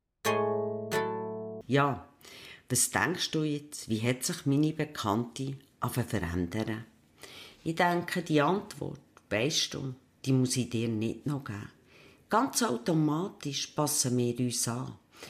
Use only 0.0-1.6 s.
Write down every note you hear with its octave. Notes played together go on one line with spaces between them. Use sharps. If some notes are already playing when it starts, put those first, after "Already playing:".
A2 G#3 A3 C#5 G#5 C6
F#3 A3 E4 A4